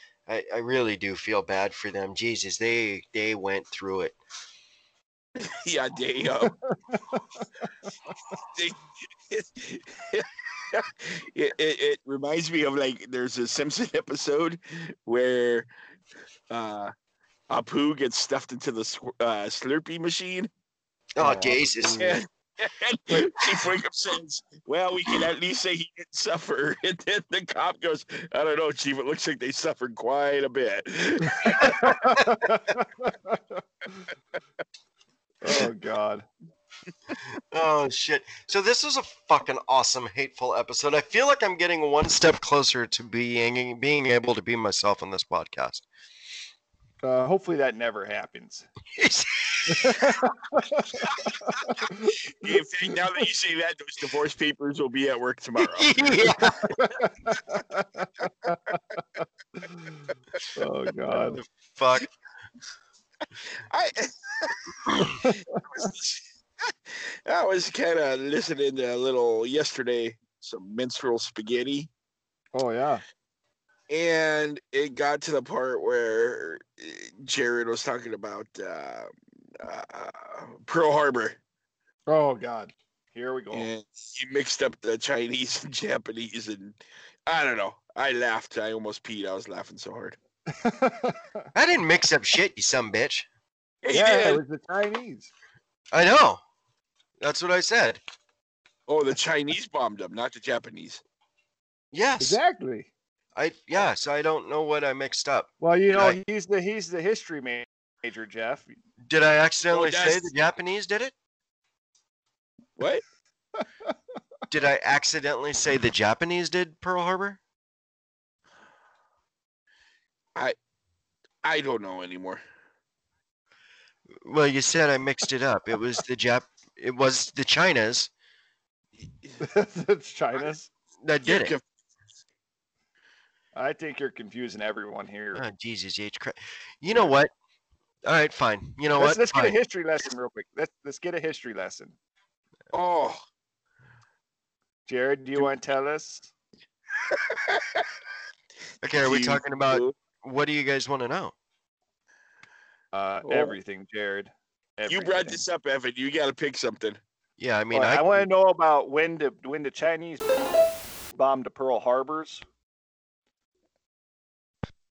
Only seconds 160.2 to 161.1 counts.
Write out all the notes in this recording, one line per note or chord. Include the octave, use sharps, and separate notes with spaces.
A4
C5
C#4
F4
E5